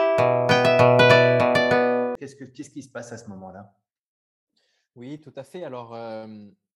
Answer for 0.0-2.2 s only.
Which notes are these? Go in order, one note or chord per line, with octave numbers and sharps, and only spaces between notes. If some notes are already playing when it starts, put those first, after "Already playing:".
Already playing: E4 G4
B2
B3 G5
E5
B2
B4
E4 D5
B2
D5
B3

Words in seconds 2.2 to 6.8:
Qu'est-ce qui se passe à ce moment-là? Oui, tout à fait. Alors, euh,